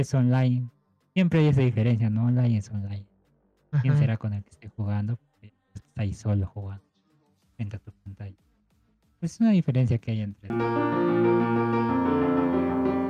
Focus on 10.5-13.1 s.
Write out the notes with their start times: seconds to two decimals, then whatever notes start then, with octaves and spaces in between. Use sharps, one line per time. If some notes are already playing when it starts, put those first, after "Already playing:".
Already playing: A#2
10.60 A#3
10.76 D4
10.92 F3
11.08 A#2
11.24 A#3
11.40 A#2
11.56 A#3
11.73 A#3
11.89 F2
12.05 D3
12.21 F2
12.37 F2
12.53 G3
12.69 F2
12.85 G3